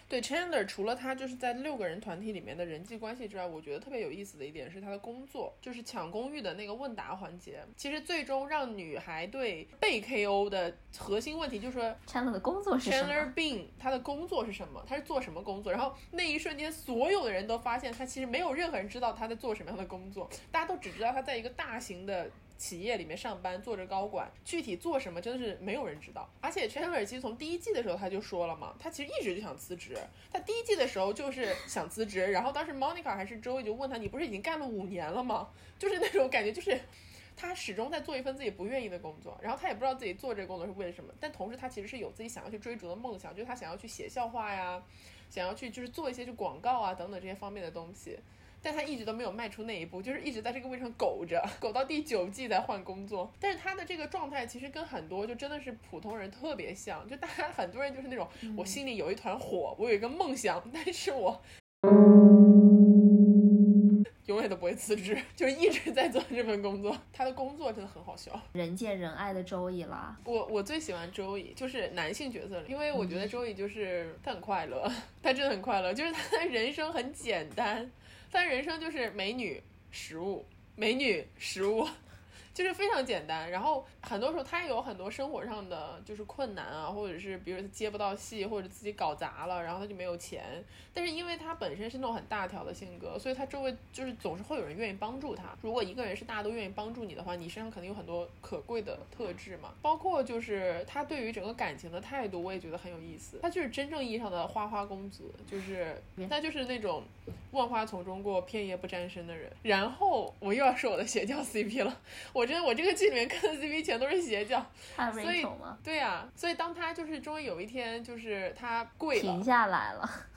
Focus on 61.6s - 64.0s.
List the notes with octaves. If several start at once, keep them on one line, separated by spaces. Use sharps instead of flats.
G3 G#3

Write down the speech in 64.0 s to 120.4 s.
永远都不会辞职，就是一直在做这份工作。他的工作真的很好笑，人见人爱的周易啦。我我最喜欢周易，就是男性角色里，因为我觉得周易就是他很快乐，他真的很快乐，就是他的人生很简单，他人生就是美女、食物。美女食物，就是非常简单。然后很多时候他也有很多生活上的就是困难啊，或者是比如他接不到戏，或者自己搞砸了，然后他就没有钱。但是因为他本身是那种很大条的性格，所以他周围就是总是会有人愿意帮助他。如果一个人是大家都愿意帮助你的话，你身上肯定有很多可贵的特质嘛。包括就是他对于整个感情的态度，我也觉得很有意思。他就是真正意义上的花花公子，就是他就是那种万花丛中过，片叶不沾身的人。然后我又要说我的邪教 CP 了，我真的我这个剧里面看的 CP 全都是邪教，他所以？对呀、所以当他就是终于有一天就是他跪停了，下来了，